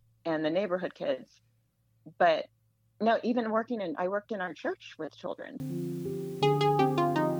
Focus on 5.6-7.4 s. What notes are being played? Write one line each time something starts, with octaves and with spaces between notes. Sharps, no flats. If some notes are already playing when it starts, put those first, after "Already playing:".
Already playing: D3 C4
F3
G4
D3 G#4
G#4
C4 G4
F4
F3 D#4